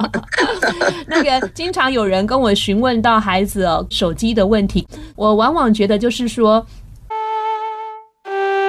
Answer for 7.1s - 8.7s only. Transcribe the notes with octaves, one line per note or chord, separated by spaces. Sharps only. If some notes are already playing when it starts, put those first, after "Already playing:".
Already playing: A4
G4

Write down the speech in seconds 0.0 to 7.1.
那个经常有人跟我询问到孩子哦手机的问题，我往往觉得就是说，